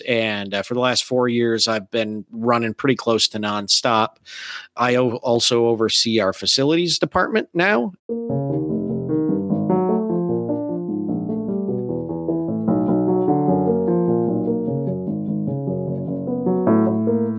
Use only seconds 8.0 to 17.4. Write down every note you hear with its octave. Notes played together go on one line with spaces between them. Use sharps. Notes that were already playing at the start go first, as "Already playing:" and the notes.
A#3
C#3
D#2
F1
F1
D#3
G2
G#1
F#3
A3
F3
A#2
D4
F3
G#2
A#1
A3
G3
B2
E2
E2
E3
A2
B1
B1
F#3
D3
F#2
A#3
F3
A#2
B1
A#3
C#3
F#2
G#1
G#1
C#3
F#2
F#1
F#1
B3
F#3
A2
A2
A#3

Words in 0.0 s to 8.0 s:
And uh, for the last four years, I've been running pretty close to nonstop. I o- also oversee our facilities department now.